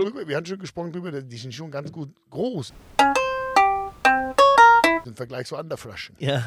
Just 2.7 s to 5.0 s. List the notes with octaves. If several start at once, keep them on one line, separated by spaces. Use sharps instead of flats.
C#4
C5
G4
C4
C#5
A#4
E4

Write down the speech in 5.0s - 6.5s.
im Vergleich zu anderen Flaschen. Ja,